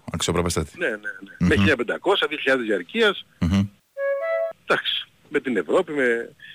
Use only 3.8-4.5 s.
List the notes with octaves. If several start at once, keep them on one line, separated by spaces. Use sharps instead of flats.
C#5
E5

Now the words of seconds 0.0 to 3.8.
Αξιοπρεπέστατη. Ναι, ναι, ναι. Με 1500, 2000 διαρκείας, Μμμ.